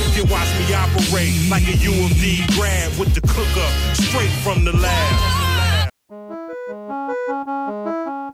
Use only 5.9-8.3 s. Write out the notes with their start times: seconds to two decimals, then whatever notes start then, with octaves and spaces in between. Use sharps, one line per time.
6.10 G#3
6.29 E4
6.49 B4
6.68 G#3
6.89 C#4
7.08 B4
7.28 C#4
7.46 C#4
7.67 G#3
7.85 E4
8.06 C#4